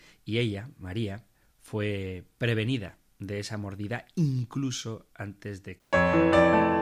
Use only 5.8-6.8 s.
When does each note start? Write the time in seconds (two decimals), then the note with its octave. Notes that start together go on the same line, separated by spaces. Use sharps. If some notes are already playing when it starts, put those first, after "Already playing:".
5.93 F2 C#5
6.13 E3
6.32 F2 D5
6.53 A3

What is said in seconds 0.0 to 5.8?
Y ella, María, fue prevenida de esa mordida incluso antes de